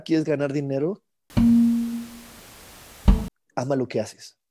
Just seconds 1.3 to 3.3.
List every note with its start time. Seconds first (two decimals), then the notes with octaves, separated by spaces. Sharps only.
1.37 A#3
3.08 A3